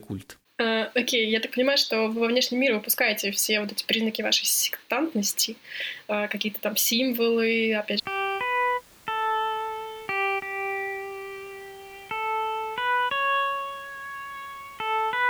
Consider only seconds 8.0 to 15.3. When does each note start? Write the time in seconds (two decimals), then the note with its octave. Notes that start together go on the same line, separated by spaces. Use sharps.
8.07 G4
8.41 B4
9.08 A4
10.09 G4
10.42 G4
12.11 A4
12.78 B4
13.11 C#5
14.80 A4
15.13 B4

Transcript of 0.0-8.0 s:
культ. Uh, окей, я так понимаю, что вы во внешний мир выпускаете все вот эти признаки вашей сектантности, uh, какие-то там символы, опять